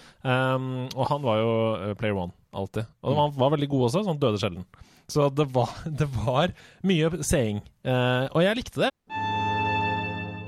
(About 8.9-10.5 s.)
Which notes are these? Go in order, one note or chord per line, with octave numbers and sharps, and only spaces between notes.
F2 G#2 A5